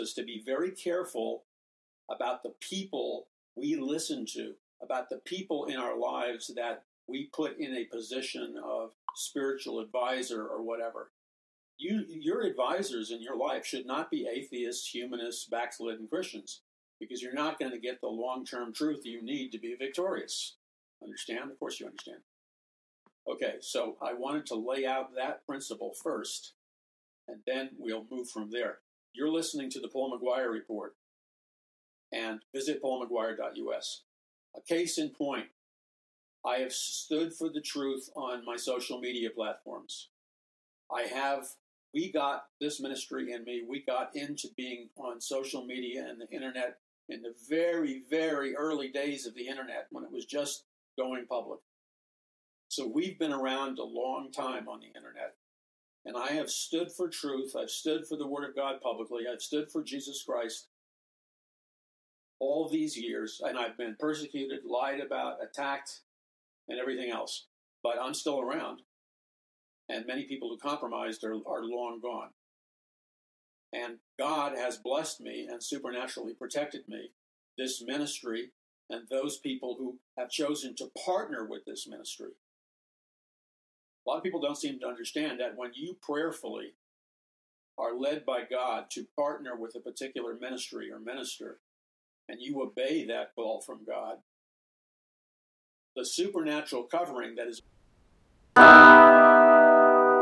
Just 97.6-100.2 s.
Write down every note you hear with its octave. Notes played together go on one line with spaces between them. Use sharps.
B3 D#4 G4 E5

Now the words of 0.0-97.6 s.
us to be very careful about the people we listen to, about the people in our lives that we put in a position of spiritual advisor or whatever you, your advisors in your life should not be atheists, humanists, backslidden Christians, because you're not going to get the long term truth you need to be victorious. Understand? Of course, you understand. Okay, so I wanted to lay out that principle first, and then we'll move from there. You're listening to the Paul McGuire Report, and visit paulmcguire.us. A case in point I have stood for the truth on my social media platforms. I have we got this ministry and me, we got into being on social media and the internet in the very, very early days of the internet when it was just going public. So we've been around a long time on the internet. And I have stood for truth. I've stood for the Word of God publicly. I've stood for Jesus Christ all these years. And I've been persecuted, lied about, attacked, and everything else. But I'm still around and many people who compromised are, are long gone. And God has blessed me and supernaturally protected me, this ministry, and those people who have chosen to partner with this ministry. A lot of people don't seem to understand that when you prayerfully are led by God to partner with a particular ministry or minister, and you obey that call from God, the supernatural covering that is